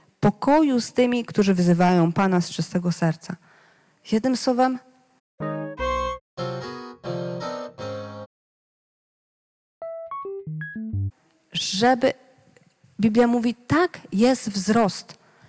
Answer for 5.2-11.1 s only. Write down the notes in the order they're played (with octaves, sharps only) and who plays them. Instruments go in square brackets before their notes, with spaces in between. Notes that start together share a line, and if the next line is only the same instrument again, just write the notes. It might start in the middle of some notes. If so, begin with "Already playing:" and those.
[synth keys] D#3 G#3 D#4 [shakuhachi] C#5
[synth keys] B1 [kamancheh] C5 C6 [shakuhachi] C#6
[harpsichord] C3 F#3 C4 F4 A4
B3 F#4 G#4 A#4
C2 D3 D#3 F3
B3 C4 D4 D#4 A4 A#4
G#2 D#3 C4 C#4
[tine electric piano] E5
C#6
G4
D#3
G#6
A3
G2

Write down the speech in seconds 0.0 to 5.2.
pokoju z tymi, którzy wyzywają Pana z czystego serca. Jednym słowem,